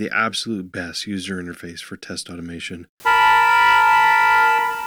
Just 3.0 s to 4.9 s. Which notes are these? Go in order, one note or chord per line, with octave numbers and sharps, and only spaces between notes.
A#4 A5 B5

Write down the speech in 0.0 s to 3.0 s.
the absolute best user interface for test automation.